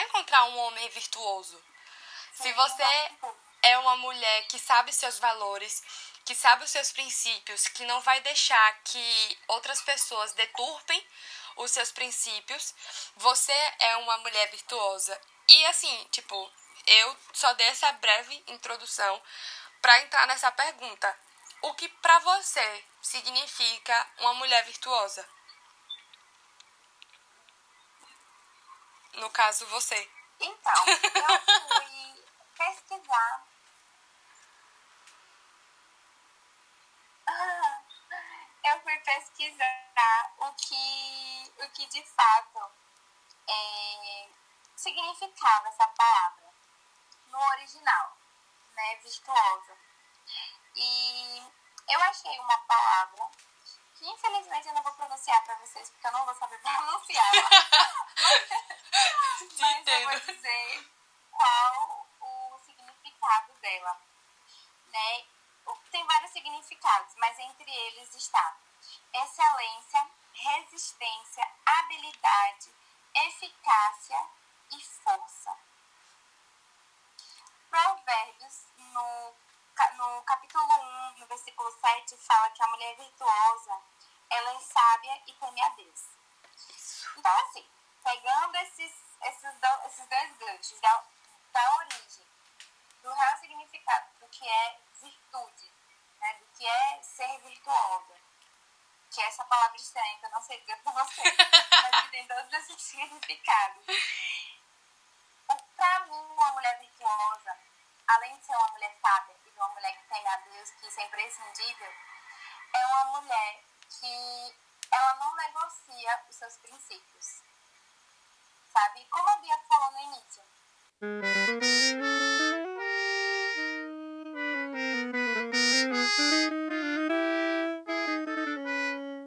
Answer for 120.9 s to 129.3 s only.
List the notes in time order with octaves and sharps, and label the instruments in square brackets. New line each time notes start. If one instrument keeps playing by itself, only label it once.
[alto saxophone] G#3
[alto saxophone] G3 [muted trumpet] B4
[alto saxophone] G3
A#3
[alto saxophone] B3 [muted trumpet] A#4
[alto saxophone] C4
[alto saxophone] C#4 [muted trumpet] A4
[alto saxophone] C#4
D#4
E4
F#4
[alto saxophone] G4 [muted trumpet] A#4
[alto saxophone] D#4
D#4
[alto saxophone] D4 [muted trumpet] B4
[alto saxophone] C#4
[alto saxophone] C4 [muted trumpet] A#4
[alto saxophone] B3
[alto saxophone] B3 [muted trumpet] B4
[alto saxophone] A#3
A3
A#3
[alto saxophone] B3 [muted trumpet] A#4
[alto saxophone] C4
[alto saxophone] B3 [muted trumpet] G#4
[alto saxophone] D4
D#4
D#4
[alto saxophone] D#4 [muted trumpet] F4
[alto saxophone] D4
D#4
[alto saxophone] E4 [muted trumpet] G4
[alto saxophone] E4 [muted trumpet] G#4
[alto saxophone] D#4
[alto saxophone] D#4 [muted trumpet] A4
[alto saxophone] D#4
D4
C#4
[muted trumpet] B4